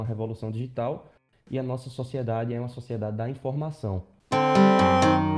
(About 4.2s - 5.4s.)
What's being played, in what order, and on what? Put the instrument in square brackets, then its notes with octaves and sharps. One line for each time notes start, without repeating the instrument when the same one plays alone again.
[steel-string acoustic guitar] D3 [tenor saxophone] C4
[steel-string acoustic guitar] G3
F#2
D#3